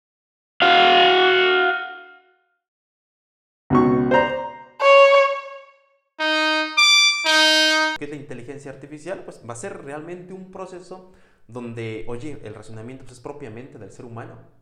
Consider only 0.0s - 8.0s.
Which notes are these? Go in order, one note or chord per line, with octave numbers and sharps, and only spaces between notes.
F#4 F5
C#2 B2 C#6
C5 D5 A#5
C#5
D#4
D6
D#4